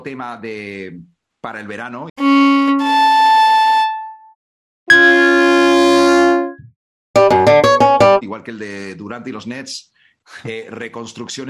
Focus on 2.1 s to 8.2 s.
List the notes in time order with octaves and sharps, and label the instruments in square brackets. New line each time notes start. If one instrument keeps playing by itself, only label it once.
[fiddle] C#4
A5
[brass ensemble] C#4 F4 [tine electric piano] G#6
[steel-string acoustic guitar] G3
F#2
D3
C#5
C#4
G3